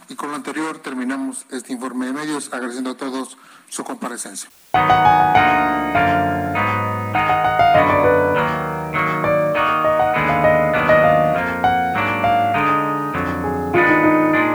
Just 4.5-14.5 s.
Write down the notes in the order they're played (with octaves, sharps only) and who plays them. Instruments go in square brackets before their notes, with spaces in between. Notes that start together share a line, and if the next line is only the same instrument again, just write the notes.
[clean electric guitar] D#3 F#3 B3 D#4 [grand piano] F#5
[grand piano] F#5
G#5
F#5
[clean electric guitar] D2 D3 F3 A#3 D#4 [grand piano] F#5
[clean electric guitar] F#2 D3 F3 A#3 [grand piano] F5
[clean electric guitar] G#2 F#3 B3 D#4
[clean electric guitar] D#3 G#3 D#4 [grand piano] F#5
[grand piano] F#5
F#5
F5
[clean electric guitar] F#2 D3 F#3 B3 [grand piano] D#5
[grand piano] D5
B4
[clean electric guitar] D#2 D#3 F#3 A#3
D#3 F#3 A#3
[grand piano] D5
[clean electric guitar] D#3 A#3 D#4 F#4
[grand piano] D#5
F#5
[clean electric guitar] D#2 D3 G#3 B3
[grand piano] F5
D#5
[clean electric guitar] D#2 D#3 F#3 B3 D4
[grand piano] D#5
F5
[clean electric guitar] F2 F3 A#3
[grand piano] F#5
[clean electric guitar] G#2 F#3 A#3 D4
[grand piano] F5
[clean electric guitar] D3 G#3 D#4
F2 D3 F#3
[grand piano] G#4
[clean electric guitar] D#3 G#3 B3 D4 [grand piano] F4
[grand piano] D#4
D#4
[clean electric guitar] A#2 G#3 D4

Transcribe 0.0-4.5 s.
Y con lo anterior terminamos este informe de medios agradeciendo a todos su comparecencia.